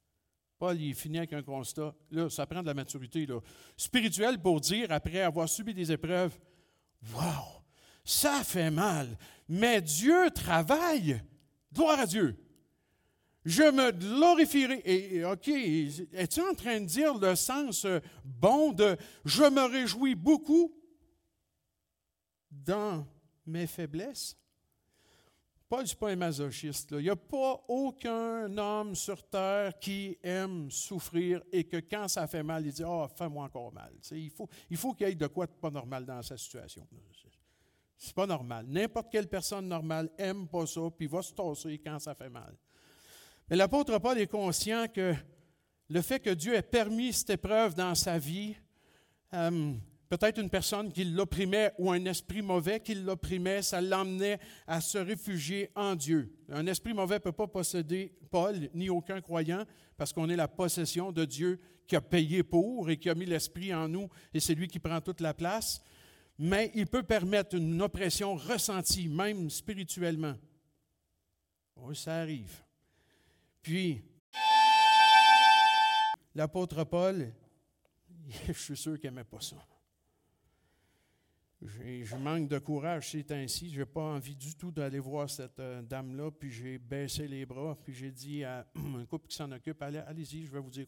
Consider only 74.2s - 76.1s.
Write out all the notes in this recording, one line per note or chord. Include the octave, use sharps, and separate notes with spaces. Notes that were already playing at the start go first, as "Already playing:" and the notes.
G5 A5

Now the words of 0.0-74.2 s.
Paul, il finit avec un constat. Là, ça prend de la maturité là. spirituelle pour dire, après avoir subi des épreuves, Wow, ça fait mal, mais Dieu travaille. Gloire à Dieu. Je me glorifierai. Et, OK, es-tu en train de dire le sens euh, bon de je me réjouis beaucoup dans mes faiblesses? Paul n'est pas un masochiste. Il n'y a pas aucun homme sur terre qui aime souffrir et que quand ça fait mal, il dit Ah, oh, fais-moi encore mal. il faut qu'il y ait de quoi de pas normal dans sa situation. C'est pas normal. N'importe quelle personne normale aime pas ça, puis va se tasser quand ça fait mal. Mais l'apôtre Paul est conscient que le fait que Dieu ait permis cette épreuve dans sa vie, euh, Peut-être une personne qui l'opprimait ou un esprit mauvais qui l'opprimait, ça l'emmenait à se réfugier en Dieu. Un esprit mauvais ne peut pas posséder Paul ni aucun croyant parce qu'on est la possession de Dieu qui a payé pour et qui a mis l'esprit en nous et c'est lui qui prend toute la place. Mais il peut permettre une oppression ressentie, même spirituellement. Oui, ça arrive. Puis,